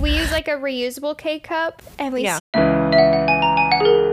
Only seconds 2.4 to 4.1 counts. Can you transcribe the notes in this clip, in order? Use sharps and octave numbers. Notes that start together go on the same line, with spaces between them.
C#2 C#3 E3 E5
E5
F#5
F#5
G#5
A#5
G#5
F#5
G#4
A#4